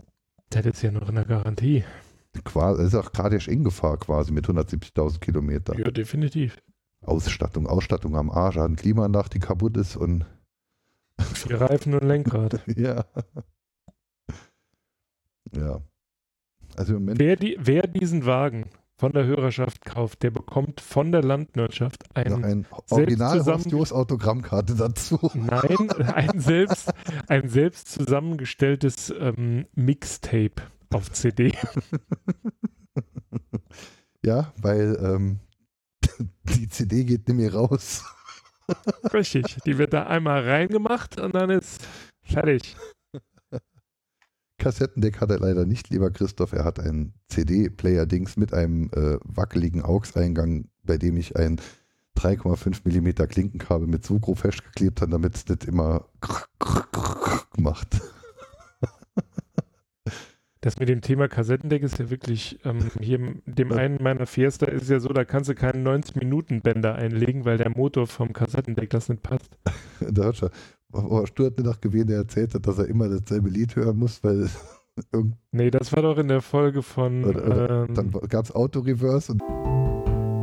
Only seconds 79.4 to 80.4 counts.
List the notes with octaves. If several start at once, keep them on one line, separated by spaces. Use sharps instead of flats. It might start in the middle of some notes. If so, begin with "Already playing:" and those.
Already playing: C4 E4 G4
D3
C3 A4
A2
A2